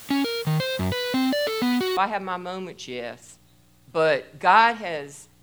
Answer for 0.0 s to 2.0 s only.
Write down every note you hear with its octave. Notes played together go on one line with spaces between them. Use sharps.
C#4
A#4
D#3
C5
F#2
B4
C4
D5
A4
B3
F#4